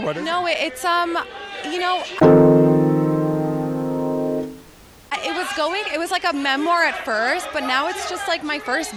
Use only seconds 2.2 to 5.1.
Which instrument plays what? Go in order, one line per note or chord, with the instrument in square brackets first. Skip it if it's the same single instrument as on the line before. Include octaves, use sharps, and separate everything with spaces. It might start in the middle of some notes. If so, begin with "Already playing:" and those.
[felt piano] D#3 F3 C4 D#4 A4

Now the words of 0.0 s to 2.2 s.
What is No, it, it's um, you know,